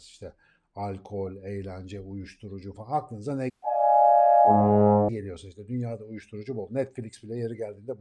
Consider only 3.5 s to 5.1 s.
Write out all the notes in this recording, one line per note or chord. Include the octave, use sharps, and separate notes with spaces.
D5 D#5 F5 G#5
G#2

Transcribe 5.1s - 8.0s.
geliyorsa işte dünyada uyuşturucu bol. Netflix bile yeri geldiğinde